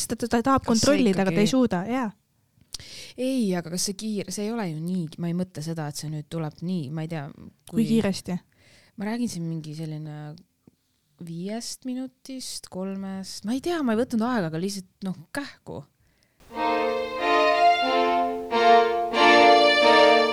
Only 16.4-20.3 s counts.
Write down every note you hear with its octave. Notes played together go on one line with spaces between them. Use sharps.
A#3 D#4 A4 C5
D4 F4 A4 D#5
F5
C4 F4 A4
A#3 F4 A4
A#3 D4 F4 A4 D5
A#3 D#4 A4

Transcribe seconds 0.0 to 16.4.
sest ta, ta, ta tahab Kas kontrollida, aga ta ikkagi- ei suuda, jaa. ei, aga kas see kiir, see ei ole ju nii, ma ei mõtle seda, et see nüüd tuleb nii, ma ei tea. kui kiiresti? ma räägin siin mingi selline viiest minutist, kolmest, ma ei tea, ma ei võtnud aega, aga lihtsalt noh, kähku.